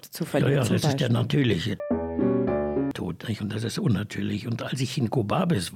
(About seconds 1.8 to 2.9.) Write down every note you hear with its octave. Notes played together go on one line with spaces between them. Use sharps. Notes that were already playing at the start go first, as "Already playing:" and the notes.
Already playing: D5
E2
B2 G3 C#4
D2 D5
C#3